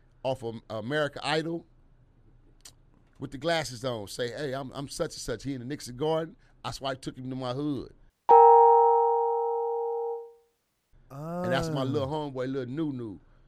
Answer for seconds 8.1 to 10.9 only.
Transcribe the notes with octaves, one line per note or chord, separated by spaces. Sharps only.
A#4 G5 G#5 A#5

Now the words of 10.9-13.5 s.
and that's my little homeboy, little Nunu.